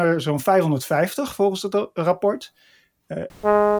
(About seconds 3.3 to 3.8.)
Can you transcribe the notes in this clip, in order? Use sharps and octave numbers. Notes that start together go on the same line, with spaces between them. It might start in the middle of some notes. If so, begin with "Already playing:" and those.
G#3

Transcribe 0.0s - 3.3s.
er zo'n 550 volgens het rapport. Uh,